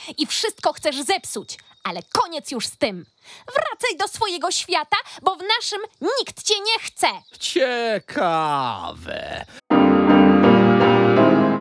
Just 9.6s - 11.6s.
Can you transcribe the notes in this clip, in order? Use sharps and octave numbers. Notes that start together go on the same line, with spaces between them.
F2 D3 G3 A#3
F2 D3 G3 A#3
A#2 G3 A#3
A#2 G3 A#3
D#3 G#3 C4 E4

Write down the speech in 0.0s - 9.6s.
i wszystko chcesz zepsuć. Ale koniec już z tym. Wracaj do swojego świata, bo w naszym nikt cię nie chce. Ciekawe,